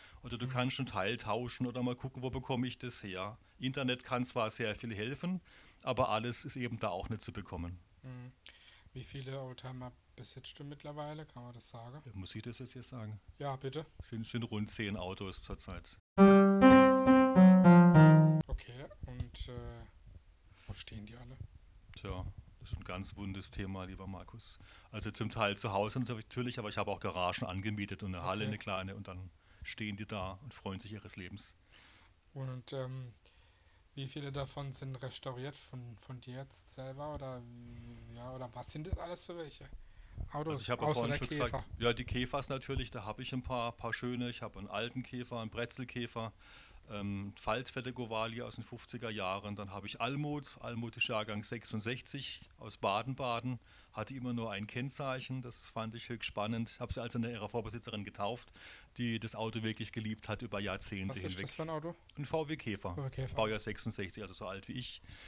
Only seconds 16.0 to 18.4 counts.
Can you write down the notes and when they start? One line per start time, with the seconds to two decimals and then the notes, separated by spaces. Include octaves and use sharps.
16.18 G3
16.62 C4
17.07 C4
17.36 F#3
17.64 F3
17.94 D#3